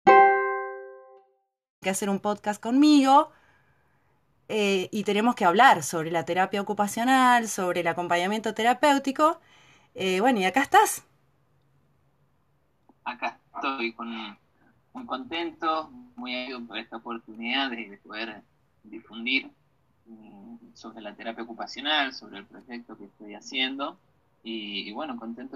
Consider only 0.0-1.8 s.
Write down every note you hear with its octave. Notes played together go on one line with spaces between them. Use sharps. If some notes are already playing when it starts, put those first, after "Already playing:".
G4 C5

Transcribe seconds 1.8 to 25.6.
que hacer un podcast conmigo. Eh, y tenemos que hablar sobre la terapia ocupacional, sobre el acompañamiento terapéutico. bueno, y acá estás. Acá estoy con muy contento, muy agradecido por esta oportunidad de, poder difundir mm, sobre la terapia ocupacional, sobre el proyecto que estoy haciendo. Y, bueno, contento